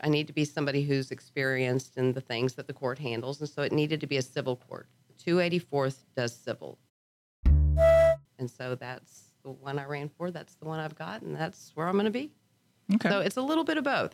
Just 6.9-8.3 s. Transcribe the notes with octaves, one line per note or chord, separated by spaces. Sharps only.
D2
E5